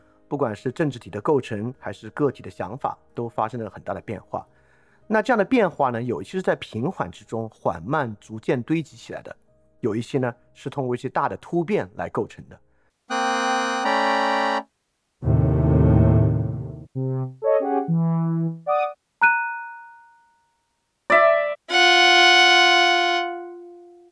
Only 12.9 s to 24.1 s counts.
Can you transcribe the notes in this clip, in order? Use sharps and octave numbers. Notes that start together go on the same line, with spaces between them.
A#3 C4 G5 D#6 F#6
A3 C#4 D5 G5 A#5 B5
D#2 A2 C3
C3
A4 C#5 D#5
C#4 G4 G#4 F#5
E3
D5 F#5 D6 D#6
A#5 F#6 D#7
D5 E5
F4 F#5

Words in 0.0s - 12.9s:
不管是政治体的构成，还是个体的想法，都发生了很大的变化。那这样的变化呢，有一些是在平缓之中缓慢逐渐堆积起来的，有一些呢是通过一些大的突变来构成的。